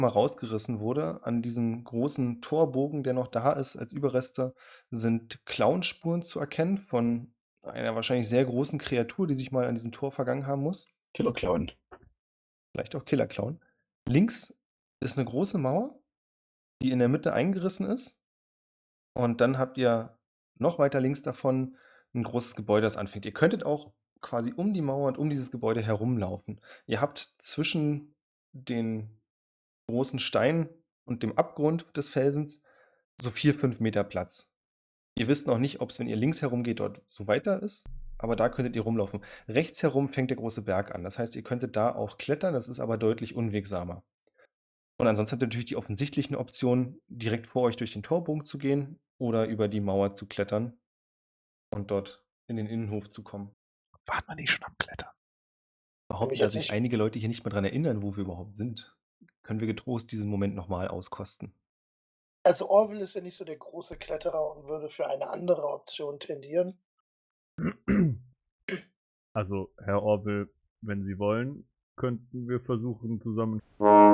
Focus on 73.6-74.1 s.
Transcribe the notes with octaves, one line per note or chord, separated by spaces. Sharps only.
G#2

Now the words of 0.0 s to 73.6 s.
mal rausgerissen wurde. An diesem großen Torbogen, der noch da ist, als Überreste, sind Klauenspuren zu erkennen von einer wahrscheinlich sehr großen Kreatur, die sich mal an diesem Tor vergangen haben muss. Killer Clown. Vielleicht auch Killerclown. Links ist eine große Mauer, die in der Mitte eingerissen ist. Und dann habt ihr noch weiter links davon ein großes Gebäude, das anfängt. Ihr könntet auch quasi um die Mauer und um dieses Gebäude herumlaufen. Ihr habt zwischen den großen Steinen und dem Abgrund des Felsens so vier, fünf Meter Platz. Ihr wisst noch nicht, ob es, wenn ihr links herumgeht, dort so weiter ist, aber da könntet ihr rumlaufen. Rechts herum fängt der große Berg an. Das heißt, ihr könntet da auch klettern, das ist aber deutlich unwegsamer. Und ansonsten habt ihr natürlich die offensichtlichen Optionen, direkt vor euch durch den Torbogen zu gehen oder über die Mauer zu klettern und dort in den Innenhof zu kommen. Waren wir nicht schon am Klettern? Behauptet, Ja, dass sich einige Leute hier nicht mehr dran erinnern, wo wir überhaupt sind. Können wir getrost diesen Moment nochmal auskosten. Also Orwell ist ja nicht so der große Kletterer und würde für eine andere Option tendieren. Also, Herr Orwell, wenn Sie wollen, könnten wir versuchen, zusammen